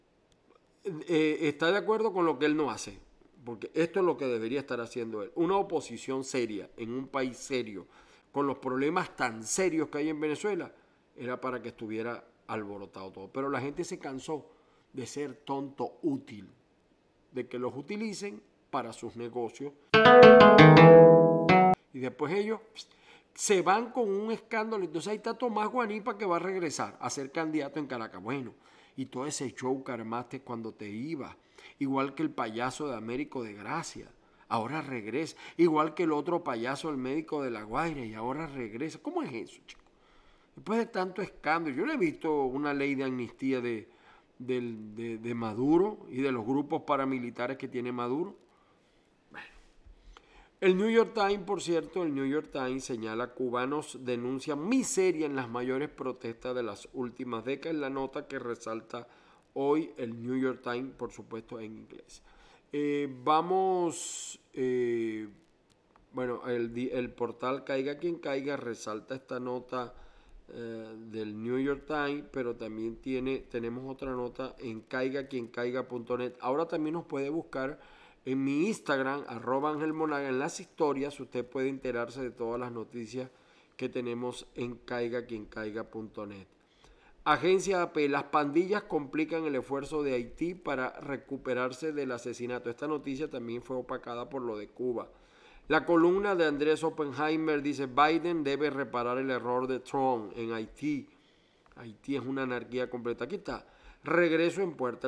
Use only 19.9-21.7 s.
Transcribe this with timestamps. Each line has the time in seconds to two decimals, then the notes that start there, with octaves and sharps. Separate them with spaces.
19.94 A3
20.05 B3
20.23 A3
20.40 G#3
20.58 D#3
20.77 E3
21.49 F#3